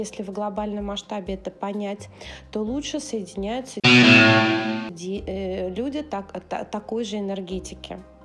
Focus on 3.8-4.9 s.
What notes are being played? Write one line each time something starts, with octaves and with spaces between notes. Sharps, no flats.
B2
A2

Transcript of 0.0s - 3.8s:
Если в глобальном масштабе это понять, то лучше соединяются